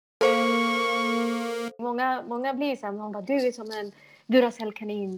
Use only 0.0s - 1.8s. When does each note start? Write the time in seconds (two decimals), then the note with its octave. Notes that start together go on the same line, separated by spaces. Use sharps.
0.21 A#3 A4 C5 F5 C#6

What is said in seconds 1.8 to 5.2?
Många, många blir så här, man bara, du är som en Duracell-kanin.